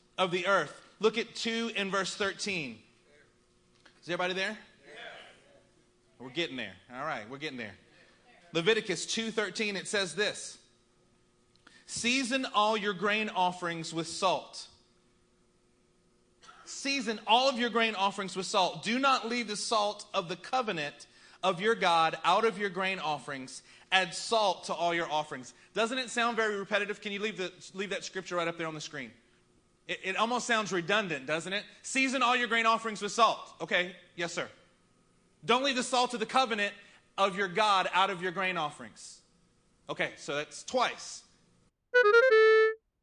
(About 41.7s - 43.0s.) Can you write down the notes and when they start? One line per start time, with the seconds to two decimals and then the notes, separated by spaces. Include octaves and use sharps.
41.94 B4
42.03 G#4
42.13 A#4
42.22 C5
42.31 A4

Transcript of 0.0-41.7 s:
of the earth. Look at 2 in verse 13. Is everybody there? We're getting there. All right, we're getting there. Leviticus 2:13 it says this. Season all your grain offerings with salt Season all of your grain offerings with salt. Do not leave the salt of the covenant of your God out of your grain offerings. Add salt to all your offerings. Doesn't it sound very repetitive? Can you leave, the, leave that scripture right up there on the screen? It, it almost sounds redundant, doesn't it? Season all your grain offerings with salt. Okay, yes, sir. Don't leave the salt of the covenant of your God out of your grain offerings. Okay, so that's twice.